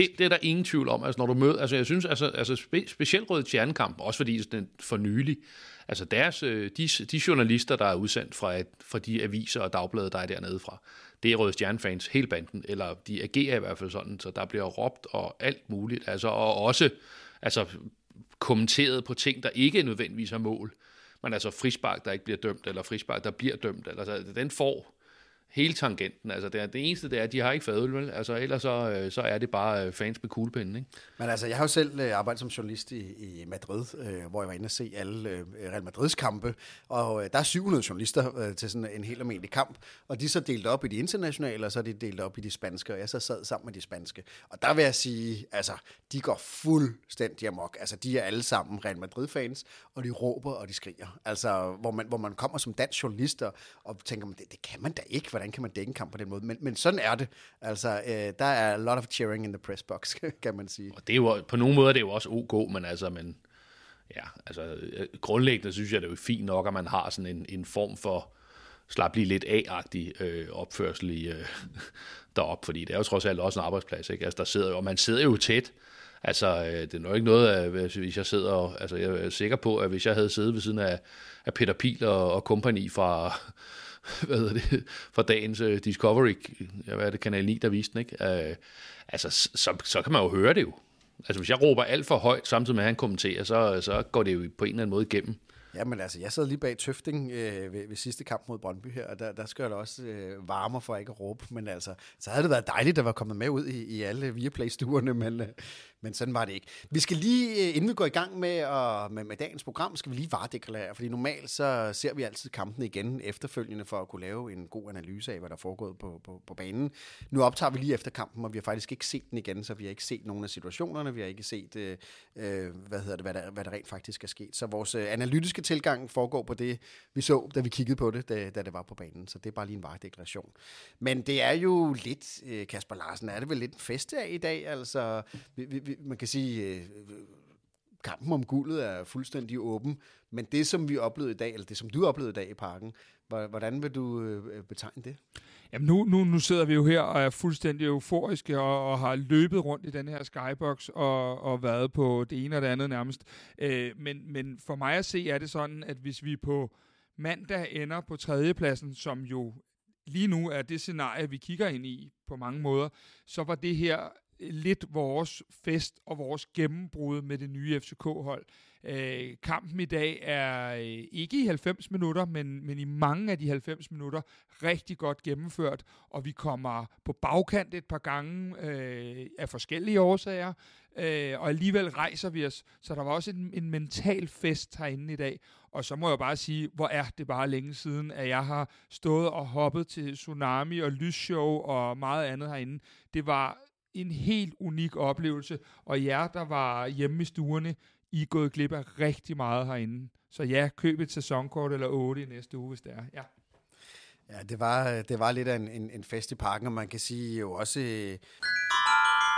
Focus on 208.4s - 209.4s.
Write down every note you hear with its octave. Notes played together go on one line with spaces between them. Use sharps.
F#6 G#6 B6
D7
B5 C6 D6 E6 A6
A5 B5 E6 F6 D7
D6 F#6 F#7 G7
D6 C7 F#7